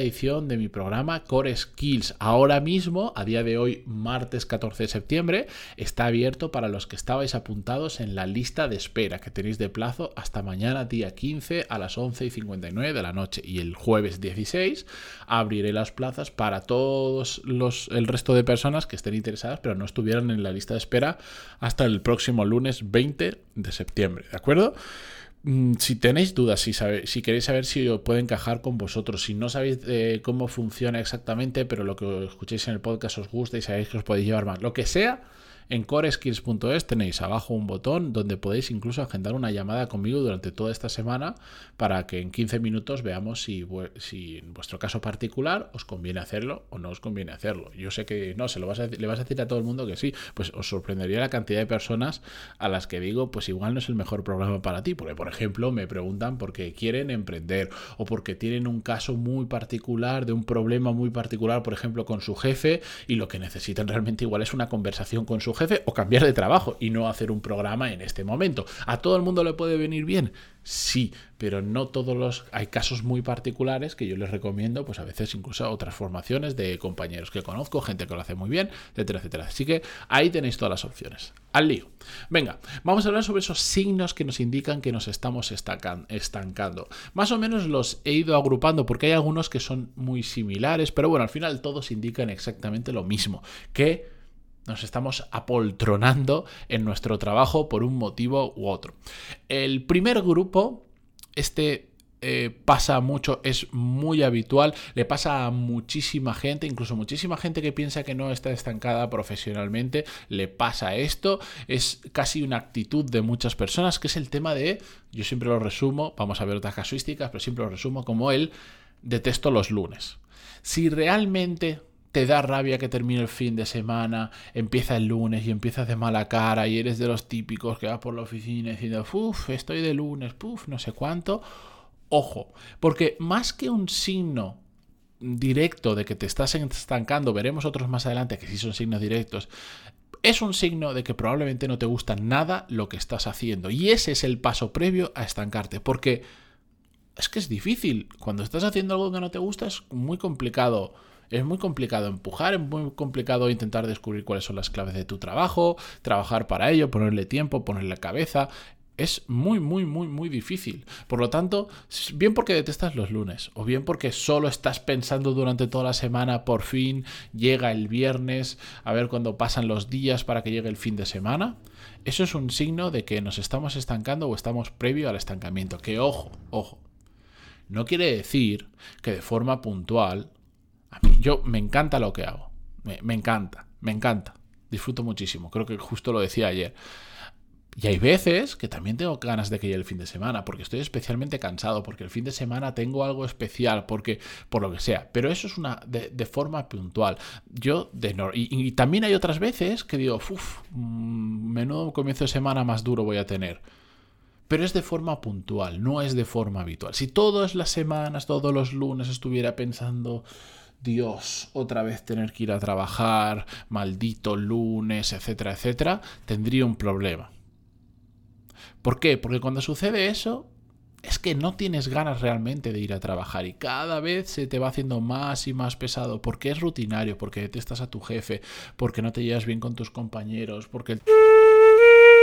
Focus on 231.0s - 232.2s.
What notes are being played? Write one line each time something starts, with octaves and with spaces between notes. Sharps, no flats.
A4
A#4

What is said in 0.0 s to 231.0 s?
edición de mi programa Core Skills. Ahora mismo, a día de hoy, martes 14 de septiembre, está abierto para los que estabais apuntados en la lista de espera que tenéis de plazo hasta mañana día 15 a las 11 y 59 de la noche. Y el jueves 16 abriré las plazas para todos los, el resto de personas que estén interesadas pero no estuvieran en la lista de espera hasta el próximo lunes 20 de septiembre. ¿De acuerdo? Mm, si tenéis dudas, si, si queréis saber si puede encajar con vosotros, si no sabéis eh, cómo funciona exactamente, pero lo que escuchéis en el podcast os gusta y sabéis que os podéis llevar más, lo que sea, en coreskills.es tenéis abajo un botón donde podéis incluso agendar una llamada conmigo durante toda esta semana para que en 15 minutos veamos si, si en vuestro caso particular os conviene hacerlo o no os conviene hacerlo. Yo sé que no, se lo vas a, le vas a decir a todo el mundo que sí, pues os sorprendería la cantidad de personas a las que digo, pues igual no es el mejor programa para ti, porque por ejemplo me preguntan porque quieren emprender o porque tienen un caso muy particular de un problema muy particular, por ejemplo, con su jefe y lo que necesitan realmente igual es una conversación con su jefe o cambiar de trabajo y no hacer un programa en este momento. ¿A todo el mundo le puede venir bien? Sí, pero no todos los... Hay casos muy particulares que yo les recomiendo, pues a veces incluso otras formaciones de compañeros que conozco, gente que lo hace muy bien, etcétera, etcétera. Así que ahí tenéis todas las opciones. Al lío. Venga, vamos a hablar sobre esos signos que nos indican que nos estamos estancando. Más o menos los he ido agrupando porque hay algunos que son muy similares, pero bueno, al final todos indican exactamente lo mismo, que nos estamos apoltronando en nuestro trabajo por un motivo u otro. El primer grupo, este eh, pasa mucho, es muy habitual, le pasa a muchísima gente, incluso muchísima gente que piensa que no está estancada profesionalmente, le pasa esto, es casi una actitud de muchas personas, que es el tema de, yo siempre lo resumo, vamos a ver otras casuísticas, pero siempre lo resumo como el detesto los lunes. Si realmente te da rabia que termine el fin de semana, empieza el lunes y empiezas de mala cara y eres de los típicos que vas por la oficina diciendo, uff, estoy de lunes, puff, no sé cuánto. Ojo, porque más que un signo directo de que te estás estancando, veremos otros más adelante que sí son signos directos, es un signo de que probablemente no te gusta nada lo que estás haciendo. Y ese es el paso previo a estancarte, porque es que es difícil. Cuando estás haciendo algo que no te gusta es muy complicado es muy complicado empujar, es muy complicado intentar descubrir cuáles son las claves de tu trabajo, trabajar para ello, ponerle tiempo, ponerle cabeza. Es muy, muy, muy, muy difícil. Por lo tanto, bien porque detestas los lunes, o bien porque solo estás pensando durante toda la semana, por fin llega el viernes, a ver cuándo pasan los días para que llegue el fin de semana, eso es un signo de que nos estamos estancando o estamos previo al estancamiento. Que ojo, ojo, No quiere decir que de forma puntual, a mí, yo me encanta lo que hago, me encanta, me encanta, disfruto muchísimo, creo que justo lo decía ayer. Y hay veces que también tengo ganas de que llegue el fin de semana, porque estoy especialmente cansado, porque el fin de semana tengo algo especial, porque por lo que sea. Pero eso es una de, forma puntual. Yo de y, y, también hay otras veces que digo, uff, mm, menudo comienzo de semana más duro voy a tener. Pero es de forma puntual, no es de forma habitual. Si todas las semanas, todos los lunes estuviera pensando, Dios, otra vez tener que ir a trabajar, maldito lunes, etcétera, etcétera, tendría un problema. ¿Por qué? Porque cuando sucede eso, es que no tienes ganas realmente de ir a trabajar y cada vez se te va haciendo más y más pesado porque es rutinario, porque detestas a tu jefe, porque no te llevas bien con tus compañeros, porque el